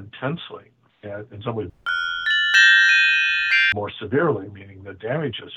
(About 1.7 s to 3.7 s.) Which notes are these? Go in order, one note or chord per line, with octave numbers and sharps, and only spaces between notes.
F6 F#6
A6 F#7
G6 A6 A#6 E7 G7
D#7
G6 C7 D7 F7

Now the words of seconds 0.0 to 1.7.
intensely and in some ways